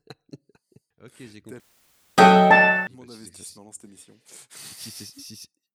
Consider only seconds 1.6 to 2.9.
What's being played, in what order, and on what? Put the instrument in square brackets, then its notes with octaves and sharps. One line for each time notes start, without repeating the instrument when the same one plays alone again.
[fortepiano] F#3 A4 [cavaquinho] D#5 E5 G5
[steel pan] A5